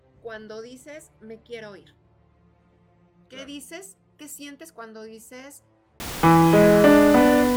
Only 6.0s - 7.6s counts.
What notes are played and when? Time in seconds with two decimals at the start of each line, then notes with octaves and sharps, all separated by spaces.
6.23 E3
6.53 G#3
6.84 D4
7.14 B3